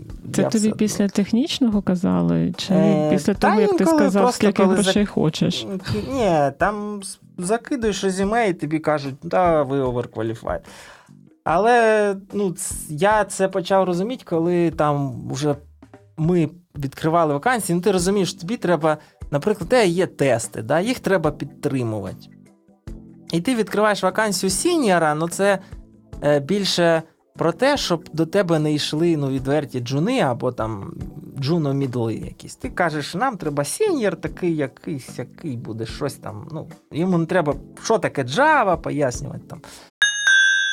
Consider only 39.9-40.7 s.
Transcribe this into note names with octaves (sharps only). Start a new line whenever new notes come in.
G#6
G6